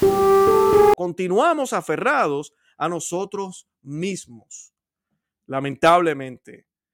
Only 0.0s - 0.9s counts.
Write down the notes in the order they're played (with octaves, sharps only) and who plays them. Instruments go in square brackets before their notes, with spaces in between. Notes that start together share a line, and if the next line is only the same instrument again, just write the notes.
[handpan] G4
A4
G#4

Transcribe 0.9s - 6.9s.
Continuamos aferrados a nosotros mismos. Lamentablemente,